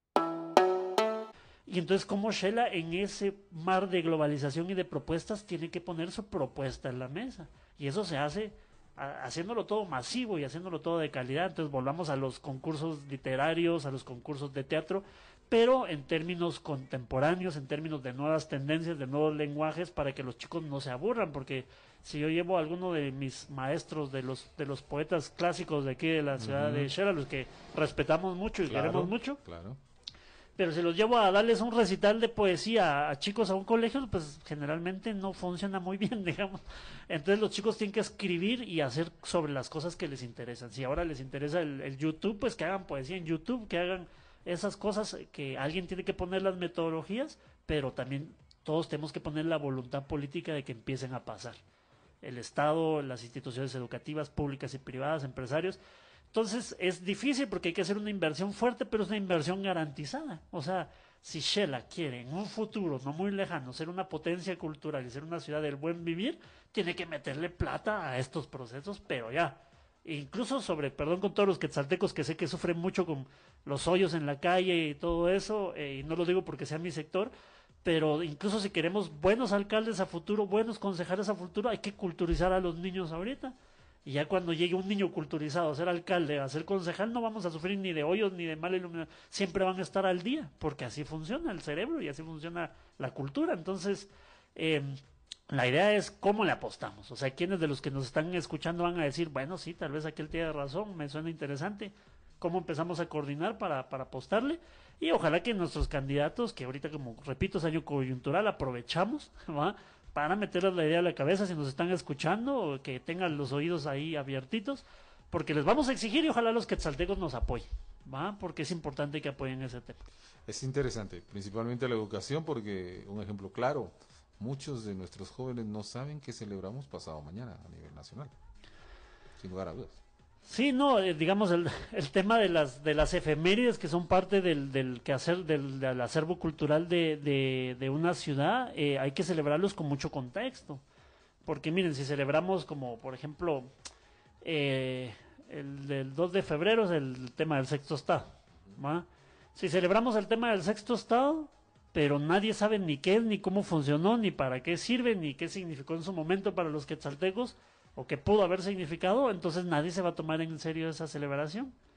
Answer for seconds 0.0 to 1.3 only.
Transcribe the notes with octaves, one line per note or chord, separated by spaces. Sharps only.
E3
F#3
A3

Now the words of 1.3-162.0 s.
Y entonces, como Shela en ese mar de globalización y de propuestas tiene que poner su propuesta en la mesa? Y eso se hace haciéndolo todo masivo y haciéndolo todo de calidad. Entonces volvamos a los concursos literarios, a los concursos de teatro, pero en términos contemporáneos, en términos de nuevas tendencias, de nuevos lenguajes, para que los chicos no se aburran, porque si yo llevo a alguno de mis maestros, de los, de los poetas clásicos de aquí de la ciudad de Shera, los que respetamos mucho y queremos mucho, claro pero si los llevo a darles un recital de poesía a, chicos a un colegio, pues generalmente no funciona muy bien, digamos. Entonces los chicos tienen que escribir y hacer sobre las cosas que les interesan. Si ahora les interesa el, YouTube, pues que hagan poesía en YouTube, que hagan esas cosas que alguien tiene que poner las metodologías, pero también todos tenemos que poner la voluntad política de que empiecen a pasar. El Estado, las instituciones educativas, públicas y privadas, empresarios, entonces es difícil porque hay que hacer una inversión fuerte, pero es una inversión garantizada. O sea, si Shela quiere en un futuro no muy lejano ser una potencia cultural y ser una ciudad del buen vivir, tiene que meterle plata a estos procesos, pero ya. Incluso sobre, perdón con todos los quetzaltecos que sé que sufren mucho con los hoyos en la calle y todo eso, eh, y no lo digo porque sea mi sector, pero incluso si queremos buenos alcaldes a futuro, buenos concejales a futuro, hay que culturizar a los niños ahorita. Y ya cuando llegue un niño culturizado a ser alcalde, a ser concejal, no vamos a sufrir ni de hoyos ni de mala iluminación. Siempre van a estar al día, porque así funciona el cerebro y así funciona la cultura. Entonces, eh, la idea es cómo le apostamos. O sea, quienes de los que nos están escuchando van a decir, bueno, sí, tal vez aquel tiene razón, me suena interesante. ¿Cómo empezamos a coordinar para, para apostarle? Y ojalá que nuestros candidatos, que ahorita, como repito, es año coyuntural, aprovechamos, ¿va? Para meterles la idea a la cabeza si nos están escuchando, que tengan los oídos ahí abiertitos, porque les vamos a exigir y ojalá los quetzaltecos nos apoyen, ¿va? Porque es importante que apoyen ese tema. Es interesante, principalmente la educación, porque un ejemplo claro, muchos de nuestros jóvenes no saben que celebramos pasado mañana a nivel nacional, sin lugar a dudas. Sí, no, eh, digamos el, el, tema de las de las efemérides que son parte del, del quehacer del, del acervo cultural de, de, una ciudad, eh, hay que celebrarlos con mucho contexto, porque miren, si celebramos como por ejemplo eh, el del 2 de febrero es el tema del sexto estado, ¿va? Si celebramos el tema del sexto estado, pero nadie sabe ni qué es, ni cómo funcionó, ni para qué sirve, ni qué significó en su momento para los quetzaltecos, o que pudo haber significado, entonces nadie se va a tomar en serio esa celebración.